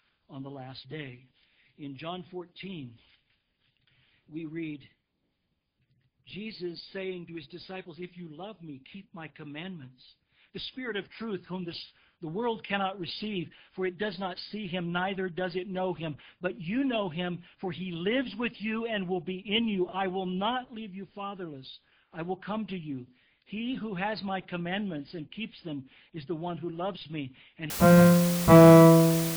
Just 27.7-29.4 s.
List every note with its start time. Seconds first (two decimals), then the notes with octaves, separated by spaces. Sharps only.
27.81 F3
28.48 E3